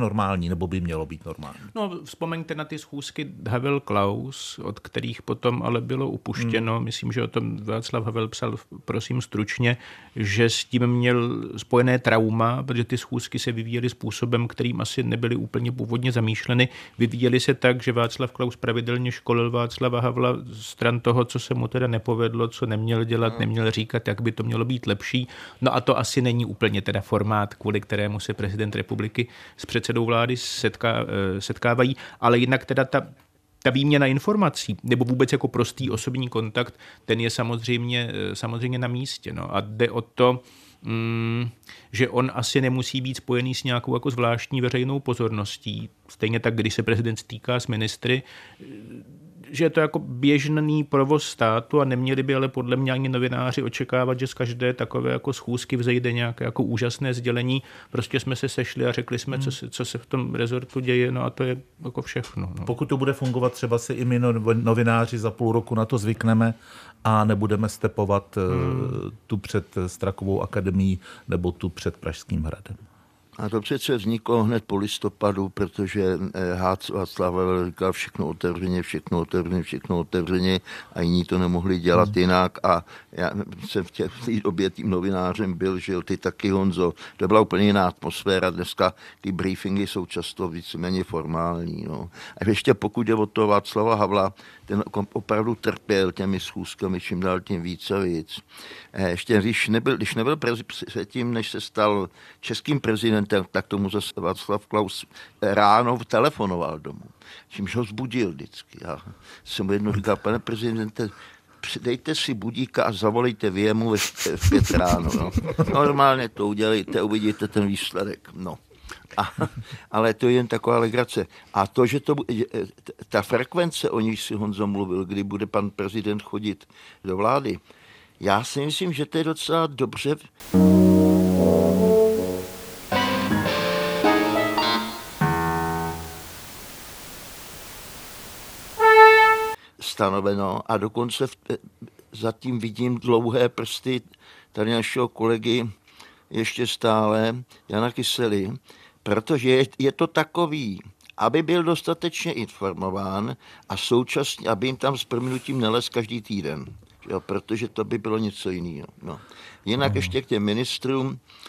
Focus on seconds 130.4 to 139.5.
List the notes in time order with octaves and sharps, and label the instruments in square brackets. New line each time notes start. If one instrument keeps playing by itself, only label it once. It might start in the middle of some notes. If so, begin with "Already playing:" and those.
[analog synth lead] F#2 [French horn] D#4
[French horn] E2
A3
F#2
[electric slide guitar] G2 B3 C4 [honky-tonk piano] C5 [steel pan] F#5 B5
[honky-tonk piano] D#2 G#2 G#6
[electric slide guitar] F3 A4 D5 [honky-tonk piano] C5
[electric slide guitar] A3 E4 [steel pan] D#4 G#4 F#5
[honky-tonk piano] D#4 [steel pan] E5
[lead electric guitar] F4 A#5
[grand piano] E2
[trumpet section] A4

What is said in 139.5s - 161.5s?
stanoveno a dokonce v, zatím vidím dlouhé prsty tady našeho kolegy ještě stále, Jana Kysely, protože je, je to takový, aby byl dostatečně informován a současně, aby jim tam s prominutím neles každý týden jo, protože to by bylo něco jiného. No. Jinak ještě k těm ministrům,